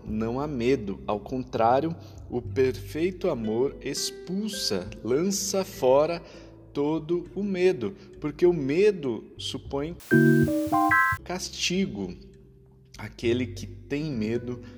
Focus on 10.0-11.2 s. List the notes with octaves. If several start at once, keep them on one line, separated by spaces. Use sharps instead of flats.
D3 A#3 E4 F#4 G6
D#4 D5
D#4 F5 G5 C6
C6 E6 G6 G#6 B6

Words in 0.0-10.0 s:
não há medo, ao contrário, o perfeito amor expulsa, lança fora todo o medo, porque o medo supõe